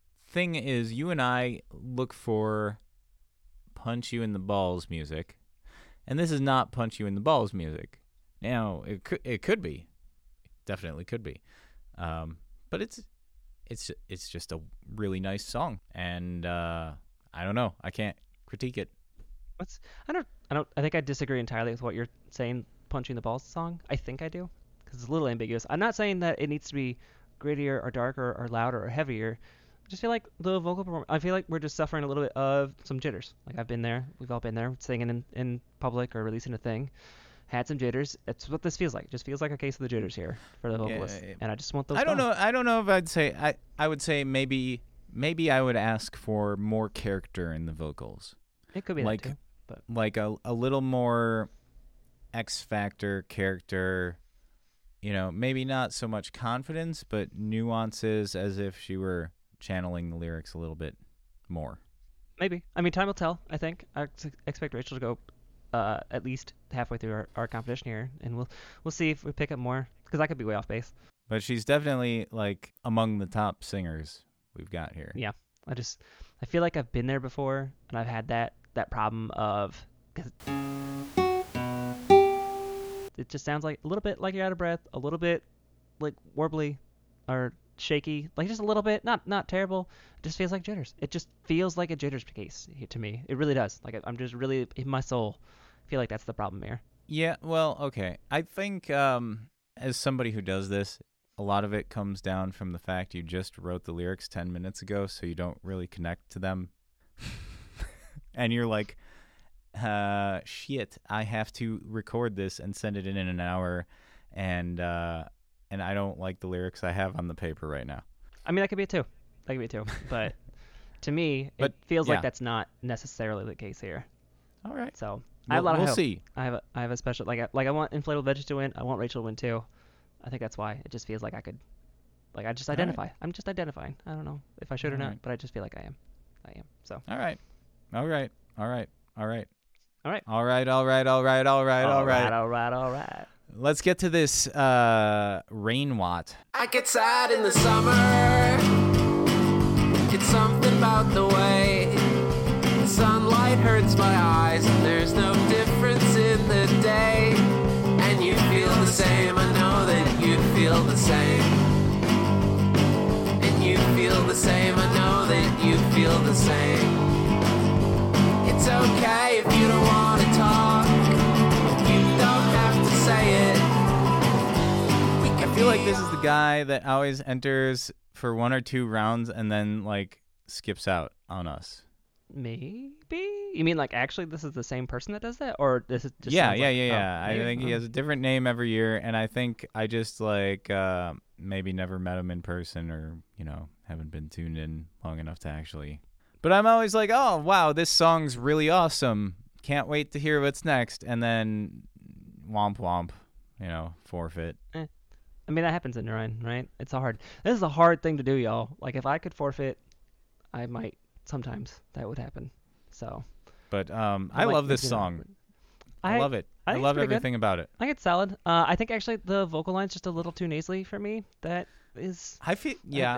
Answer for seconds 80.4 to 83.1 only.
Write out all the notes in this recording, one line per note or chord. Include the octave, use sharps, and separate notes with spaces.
C#3
F#4
B2
G4